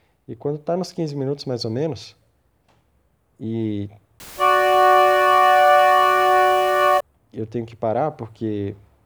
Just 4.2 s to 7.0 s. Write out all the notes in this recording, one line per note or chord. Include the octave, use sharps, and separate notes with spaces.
F#4 D5